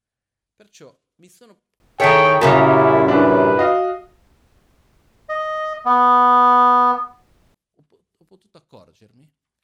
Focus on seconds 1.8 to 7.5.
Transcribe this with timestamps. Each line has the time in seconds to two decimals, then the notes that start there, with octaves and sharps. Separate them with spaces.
2.00 D#3 E4 G#4 A4 C#5 G5
2.41 F#2 A#2 C#3 G3 E4
3.08 D4 E4 B4
3.57 F#4 D#5 F5
5.29 D#5
5.85 B3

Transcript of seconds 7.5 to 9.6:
ho potuto accorgermi